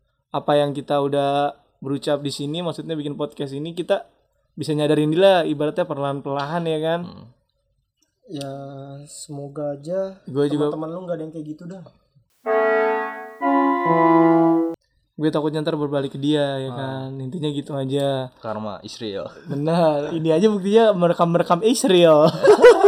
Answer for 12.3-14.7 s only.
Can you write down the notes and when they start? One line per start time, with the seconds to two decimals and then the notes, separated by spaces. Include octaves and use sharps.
12.47 A3 B3 C#4
13.42 C#4 F4 B5
13.86 E3